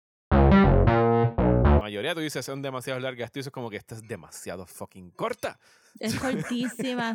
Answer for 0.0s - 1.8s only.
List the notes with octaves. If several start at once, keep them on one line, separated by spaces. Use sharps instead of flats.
C#2
G3
F#1
A#2
B1
D2